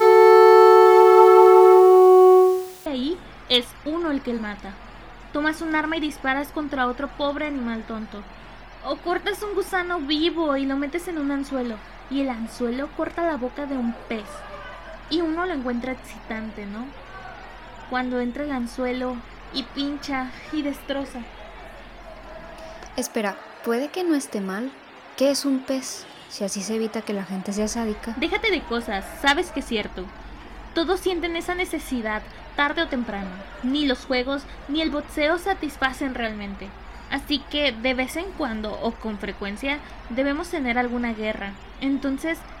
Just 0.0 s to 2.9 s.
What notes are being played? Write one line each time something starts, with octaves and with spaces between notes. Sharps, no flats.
F#4 A4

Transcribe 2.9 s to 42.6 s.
ahí es uno el que el mata. Tomas un arma y disparas contra otro pobre animal tonto. O cortas un gusano vivo y lo metes en un anzuelo, y el anzuelo corta la boca de un pez. Y uno lo encuentra excitante, ¿no? Cuando entra el anzuelo y pincha y destroza. Espera, puede que no esté mal. ¿Qué es un pez? Si así se evita que la gente sea sádica. Déjate de cosas, sabes que es cierto. Todos sienten esa necesidad, tarde o temprano. Ni los juegos ni el boxeo satisfacen realmente. Así que de vez en cuando o con frecuencia debemos tener alguna guerra. Entonces,